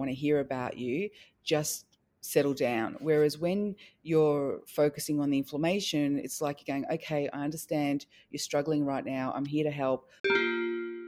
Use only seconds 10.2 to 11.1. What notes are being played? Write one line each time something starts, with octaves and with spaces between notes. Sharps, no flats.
G4
A#3
F4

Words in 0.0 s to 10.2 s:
want to hear about you. Just settle down. Whereas when you're focusing on the inflammation, it's like you're going, okay, I understand you're struggling right now. I'm here to help.